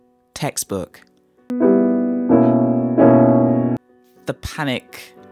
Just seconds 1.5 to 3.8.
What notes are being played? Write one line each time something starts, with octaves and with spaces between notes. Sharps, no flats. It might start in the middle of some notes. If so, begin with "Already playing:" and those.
Already playing: B3
G3 B3 E4
B2 A#3 C#4 E4
B2 A#3 C#4 E4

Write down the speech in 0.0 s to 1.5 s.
textbook.